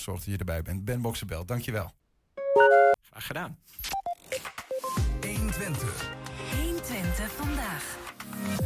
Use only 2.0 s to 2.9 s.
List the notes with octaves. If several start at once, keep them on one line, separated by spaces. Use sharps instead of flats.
C#5
G#4 A#5 F#6
F5